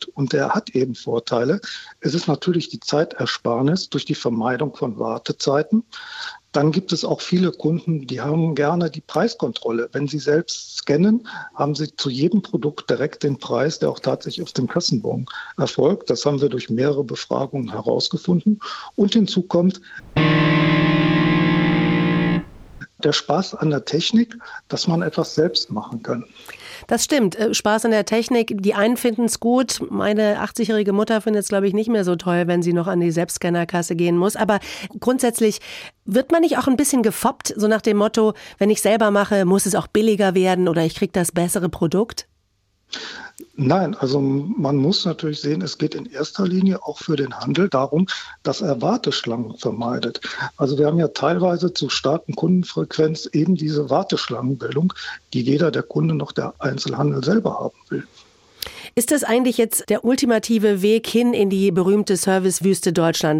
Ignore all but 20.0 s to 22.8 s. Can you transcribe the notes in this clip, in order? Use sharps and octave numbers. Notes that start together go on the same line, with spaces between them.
D#3 F3 D4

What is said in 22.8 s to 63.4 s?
der Spaß an der Technik, dass man etwas selbst machen kann. Das stimmt. Äh, Spaß an der Technik. Die einen finden es gut. Meine 80-jährige Mutter findet es, glaube ich, nicht mehr so toll, wenn sie noch an die Selbstscannerkasse gehen muss. Aber grundsätzlich wird man nicht auch ein bisschen gefoppt, so nach dem Motto, wenn ich selber mache, muss es auch billiger werden oder ich kriege das bessere Produkt? Nein, also man muss natürlich sehen, es geht in erster Linie auch für den Handel darum, dass er Warteschlangen vermeidet. Also wir haben ja teilweise zu starken Kundenfrequenz eben diese Warteschlangenbildung, die weder der Kunde noch der Einzelhandel selber haben will. Ist das eigentlich jetzt der ultimative Weg hin in die berühmte Servicewüste Deutschland?